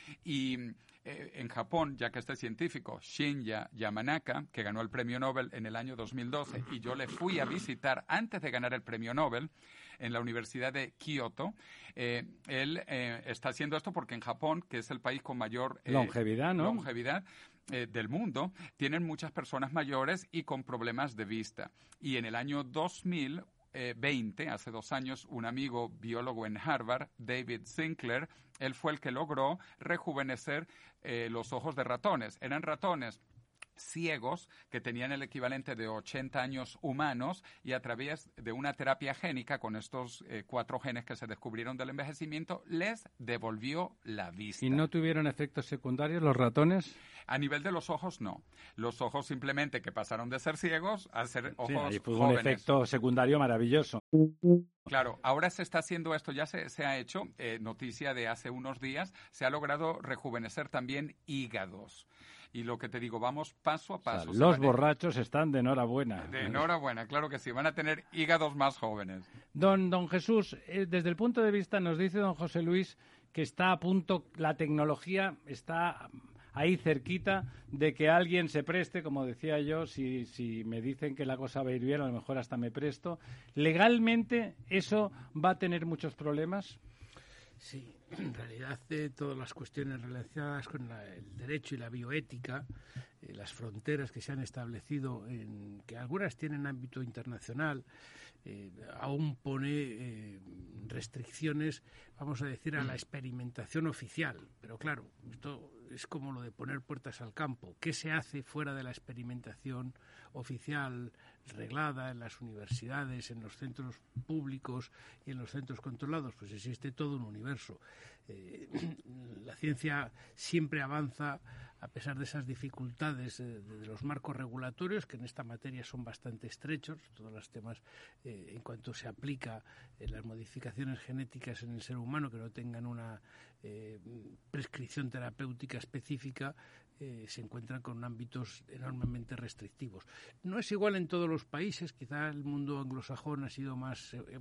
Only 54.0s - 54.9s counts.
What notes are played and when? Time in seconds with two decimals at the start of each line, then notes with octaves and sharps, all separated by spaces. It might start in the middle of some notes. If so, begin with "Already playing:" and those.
54.13 D#3
54.44 F3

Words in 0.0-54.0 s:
Y eh, en Japón, ya que este científico, Shinya Yamanaka, que ganó el premio Nobel en el año 2012 y yo le fui a visitar antes de ganar el premio Nobel, en la Universidad de Kioto. Eh, él eh, está haciendo esto porque en Japón, que es el país con mayor eh, longevidad, ¿no? longevidad del mundo, tienen muchas personas mayores y con problemas de vista. Y en el año 2020, hace dos años, un amigo biólogo en Harvard, David Sinclair, él fue el que logró rejuvenecer los ojos de ratones. Eran ratones ciegos que tenían el equivalente de 80 años humanos y a través de una terapia génica con estos eh, cuatro genes que se descubrieron del envejecimiento les devolvió la vista. ¿Y no tuvieron efectos secundarios los ratones? A nivel de los ojos, no. Los ojos simplemente que pasaron de ser ciegos a ser ojos sí, ahí fue jóvenes. un efecto secundario maravilloso.